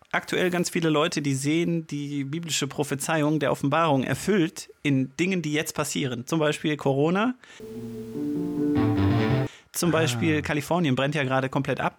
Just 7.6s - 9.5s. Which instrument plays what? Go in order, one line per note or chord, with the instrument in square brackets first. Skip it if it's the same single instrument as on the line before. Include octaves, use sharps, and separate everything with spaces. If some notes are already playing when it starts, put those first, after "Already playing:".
Already playing: [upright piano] A#2 A3
A#2
A3
D3
F3
D3
[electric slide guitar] A2 [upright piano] C4
[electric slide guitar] G2 [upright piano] F4
[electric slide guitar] A#2
[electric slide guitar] A2 [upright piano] A3
[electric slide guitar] C3